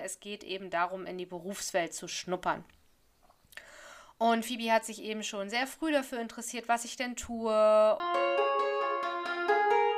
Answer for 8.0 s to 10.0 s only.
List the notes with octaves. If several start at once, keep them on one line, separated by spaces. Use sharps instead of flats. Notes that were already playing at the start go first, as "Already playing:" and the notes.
Already playing: F4
C#5
G#4
C#5
F4
F4
F4
G#4
A#4